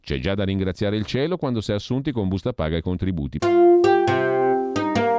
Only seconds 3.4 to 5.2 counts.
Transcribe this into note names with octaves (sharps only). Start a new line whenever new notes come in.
F4
G4
C3
D#4
A#3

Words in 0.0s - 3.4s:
C'è già da ringraziare il cielo quando si è assunti con busta paga e contributi.